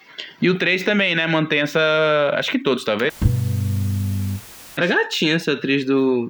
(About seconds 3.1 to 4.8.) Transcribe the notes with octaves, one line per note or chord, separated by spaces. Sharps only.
G2 B2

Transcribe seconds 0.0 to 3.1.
E o 3 também, né? Mantém essa. Acho que todos, talvez.